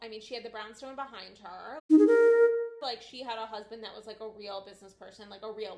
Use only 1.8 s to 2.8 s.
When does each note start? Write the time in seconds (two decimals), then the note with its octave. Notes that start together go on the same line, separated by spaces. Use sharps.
1.90 D#4
1.99 G#4
2.07 A#4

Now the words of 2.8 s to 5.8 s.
Like she had a husband that was like a real business person, like a real